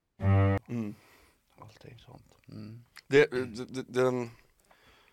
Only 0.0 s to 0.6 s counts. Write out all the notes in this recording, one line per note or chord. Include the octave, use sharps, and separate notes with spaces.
G2